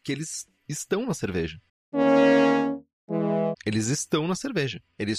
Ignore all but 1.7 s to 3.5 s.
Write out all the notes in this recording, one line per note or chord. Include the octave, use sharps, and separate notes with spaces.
E2 D#3 A#3 C#4
E3 G#3